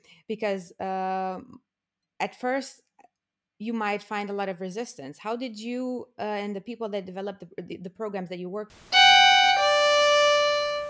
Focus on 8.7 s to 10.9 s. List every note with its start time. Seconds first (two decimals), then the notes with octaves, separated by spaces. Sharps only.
8.94 F#5 G5
9.60 D5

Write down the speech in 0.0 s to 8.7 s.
Because um, at first you might find a lot of resistance. How did you uh, and the people that developed the, the, programs that you work